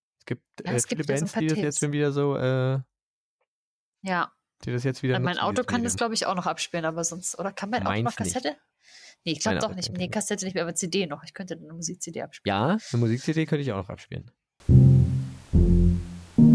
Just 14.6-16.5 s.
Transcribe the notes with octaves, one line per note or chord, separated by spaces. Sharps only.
F2 C3 G3 C4
F1 F2 F3
D#3 A#3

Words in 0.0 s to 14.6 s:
Es gibt, Ja, äh, es viele gibt ja so ein Bands, paar die das jetzt schon wieder so, äh, ja, die das jetzt wieder mein Auto kann das, Medium. glaube ich, auch noch abspielen, aber sonst. Oder kann mein Auto Meins noch Kassette? Nee, ich glaube doch Auto nicht. Nee, nicht. Kassette nicht mehr, aber CD noch. Ich könnte eine Musik-CD abspielen. Ja, eine Musik-CD könnte ich auch noch abspielen.